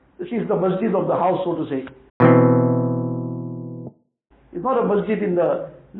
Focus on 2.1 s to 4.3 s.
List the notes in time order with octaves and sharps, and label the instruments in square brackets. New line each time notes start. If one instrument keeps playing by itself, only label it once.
[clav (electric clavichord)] B2 E3 C4